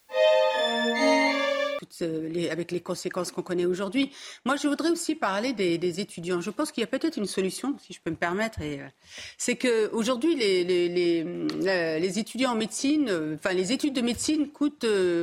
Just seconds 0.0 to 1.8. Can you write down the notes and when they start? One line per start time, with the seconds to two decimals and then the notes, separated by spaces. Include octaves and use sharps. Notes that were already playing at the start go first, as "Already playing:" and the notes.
0.13 C5 D#5 A5
0.53 A#3 A6
0.96 C#4 D#5 A#5 C7 C#7
1.28 C#5 D5